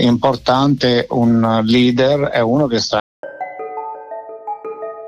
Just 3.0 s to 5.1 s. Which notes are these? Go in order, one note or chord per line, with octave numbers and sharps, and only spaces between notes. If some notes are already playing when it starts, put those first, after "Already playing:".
C#5
F#5
A4
A5
C#5
E5
A4
G#5
A4
E5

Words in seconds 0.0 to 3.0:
importante un leader è uno che sta